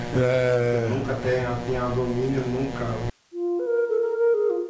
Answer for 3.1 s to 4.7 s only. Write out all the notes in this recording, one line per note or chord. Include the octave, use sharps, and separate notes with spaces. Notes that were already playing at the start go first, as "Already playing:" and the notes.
F4
B4
A#4
A4
A#4
A#4
G#4
F4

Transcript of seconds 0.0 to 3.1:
É... Nunca tinha, tinha domínio, nunca.